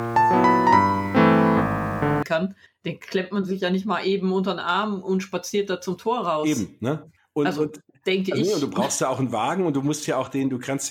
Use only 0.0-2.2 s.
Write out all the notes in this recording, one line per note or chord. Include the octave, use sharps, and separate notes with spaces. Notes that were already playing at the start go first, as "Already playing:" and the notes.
Already playing: A#2
A5
F#3 B3 E4
B5
A#5
G2 B5
E3 A3 C4
G#1
D3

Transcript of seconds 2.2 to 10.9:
kann. Den klemmt man sich ja nicht mal eben unter den Arm und spaziert da zum Tor raus. Eben, ne? Und, also, und denke also, ich. Und du brauchst ja auch einen Wagen und du musst ja auch den, du kannst